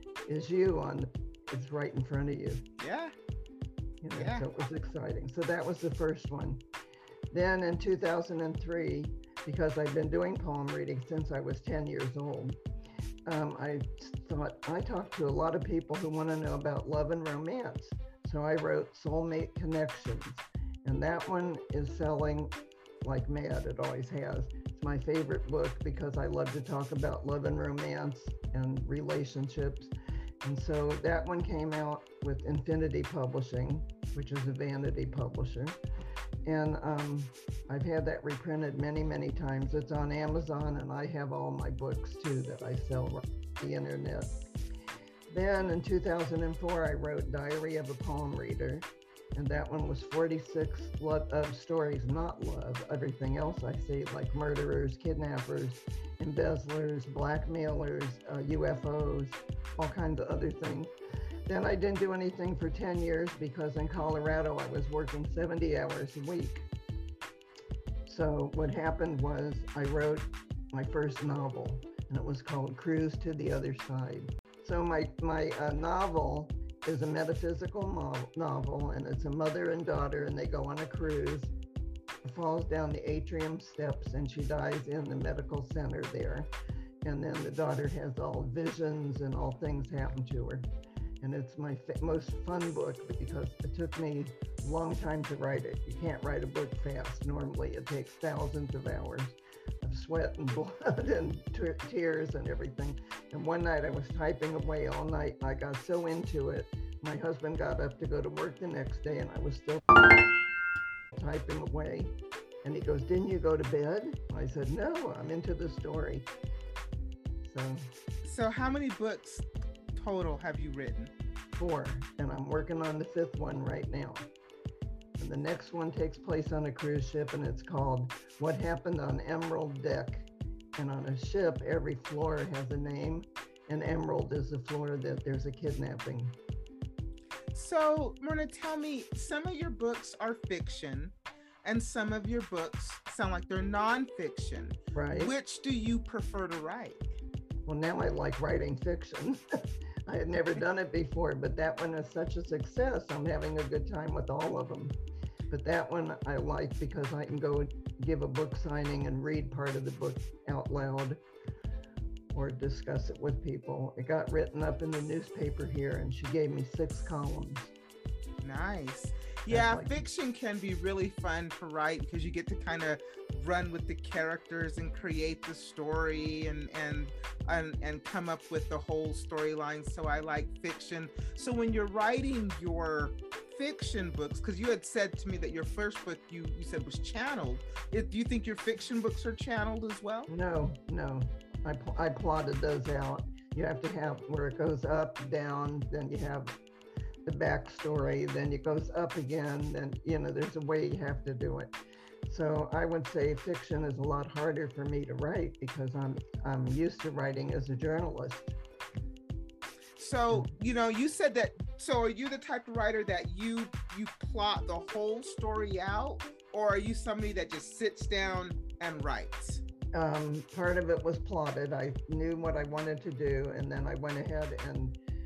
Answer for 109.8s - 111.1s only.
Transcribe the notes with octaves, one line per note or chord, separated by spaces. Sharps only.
D6
F6
G6
C7
E7